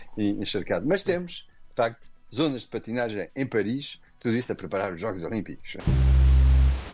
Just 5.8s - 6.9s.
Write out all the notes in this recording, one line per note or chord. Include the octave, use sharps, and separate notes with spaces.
C2 C3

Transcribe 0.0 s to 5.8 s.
encharcado. Mas temos, facto, zonas de patinagem em Paris. Tudo isso a preparar os Jogos Olímpicos.